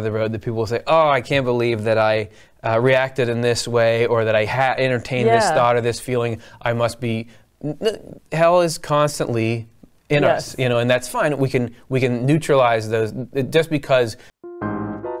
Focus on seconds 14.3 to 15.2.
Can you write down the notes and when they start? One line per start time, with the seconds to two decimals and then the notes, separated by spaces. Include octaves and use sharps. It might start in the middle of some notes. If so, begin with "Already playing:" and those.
14.44 F4
14.61 A1 G#2 D#4 G4 C6 G6
15.03 F4 F#4 B4 D#5 A5 A#5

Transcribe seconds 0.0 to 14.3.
of the road that people will say, "Oh, I can't believe that I uh, reacted in this way, or that I ha- entertained this thought or this feeling. I must be." Hell is constantly in Yes. us, you know, and that's fine. We can we can neutralize those. Just because